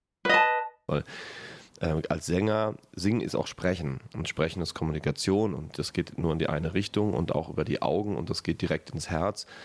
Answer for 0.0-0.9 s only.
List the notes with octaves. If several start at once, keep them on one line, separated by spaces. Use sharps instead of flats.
B4 D#5 A5